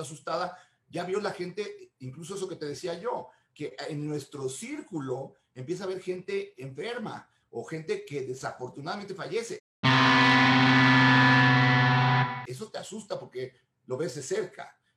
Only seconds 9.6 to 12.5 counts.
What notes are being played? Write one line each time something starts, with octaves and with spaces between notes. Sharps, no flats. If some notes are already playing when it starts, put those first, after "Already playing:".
C3 B3